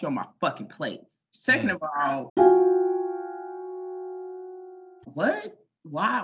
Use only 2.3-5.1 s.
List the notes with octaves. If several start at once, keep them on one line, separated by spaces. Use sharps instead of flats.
F4 F#4 F5 G5 G#5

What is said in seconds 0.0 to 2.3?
you on my fucking plate. Second Mm. of all,